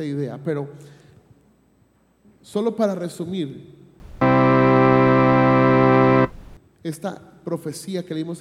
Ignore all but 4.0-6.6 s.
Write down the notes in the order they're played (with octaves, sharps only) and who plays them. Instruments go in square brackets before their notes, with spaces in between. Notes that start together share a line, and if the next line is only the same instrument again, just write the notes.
[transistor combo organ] C3 G3 C4 E4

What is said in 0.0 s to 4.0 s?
idea. Pero solo para resumir,